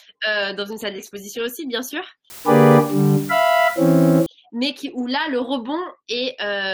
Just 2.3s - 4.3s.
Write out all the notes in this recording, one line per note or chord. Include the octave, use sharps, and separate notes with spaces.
D3 A#3 G4 G#4 B4 D5
D3 G3
E5 F5 B5
E3 C4 C#4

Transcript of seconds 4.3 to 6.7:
mais qui où là le rebond est,